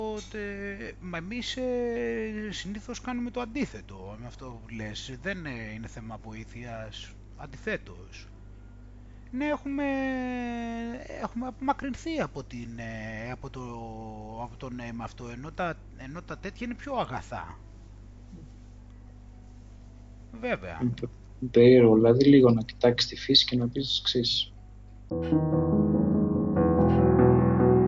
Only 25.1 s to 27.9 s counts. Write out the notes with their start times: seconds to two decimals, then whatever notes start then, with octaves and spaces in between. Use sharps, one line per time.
25.11 E2
25.32 D#3
25.52 E2
25.72 G#3
25.94 F#1
26.14 G#3
26.35 F#1
26.56 E2
26.77 E1
26.98 F#3
27.19 B2
27.39 F#3
27.60 B2